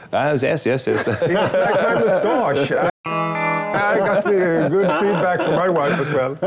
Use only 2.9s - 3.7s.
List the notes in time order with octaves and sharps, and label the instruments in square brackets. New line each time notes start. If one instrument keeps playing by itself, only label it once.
[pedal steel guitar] E3 [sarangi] G#3
[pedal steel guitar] D4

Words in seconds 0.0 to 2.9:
Uh, yes, yes, yes. it's like my moustache.